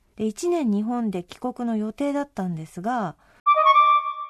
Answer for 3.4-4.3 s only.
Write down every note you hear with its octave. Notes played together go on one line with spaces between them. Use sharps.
D6
D#5
C#6
D6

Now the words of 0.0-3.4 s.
で、1年日本で帰国の予定だったんですが、